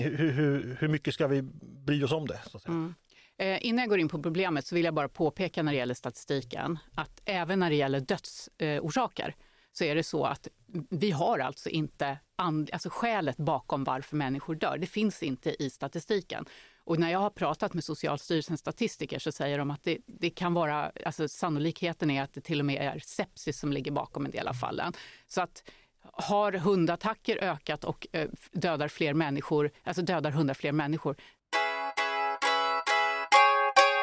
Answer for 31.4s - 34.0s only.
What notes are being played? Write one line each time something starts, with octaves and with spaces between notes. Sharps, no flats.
C#4 G#4 B4 E5
C#4 G#4 B4 E5
C#4 G#4 B4 E5
C#4 G#4 B4 E5
G#4 C#5 G5
G#4 C#5 G5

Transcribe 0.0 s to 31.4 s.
Hur, hur, hur mycket ska vi bry oss om det? Så att säga? Mm. Eh, innan jag går in på problemet så vill jag bara påpeka när det gäller statistiken att även när det gäller dödsorsaker eh, så är det så att vi har alltså inte and, alltså skälet bakom varför människor dör. Det finns inte i statistiken. Och när jag har pratat med Socialstyrelsens statistiker så säger de att det, det, kan vara, alltså sannolikheten är att det till och med är sepsis som ligger bakom en del av fallen. Så att har hundattacker ökat och eh, dödar fler människor, alltså dödar hundar fler människor,